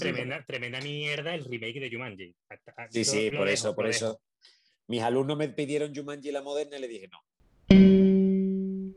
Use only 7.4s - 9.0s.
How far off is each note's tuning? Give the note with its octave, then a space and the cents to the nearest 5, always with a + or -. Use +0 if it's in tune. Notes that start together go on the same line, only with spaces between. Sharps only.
G3 -40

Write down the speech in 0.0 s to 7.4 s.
tremenda, tremenda mierda el remake de Jumanji. Hasta- Sí, sí, por dejo, eso, por eso. dejo. Mis alumnos me pidieron Jumanji la moderna y le dije, no,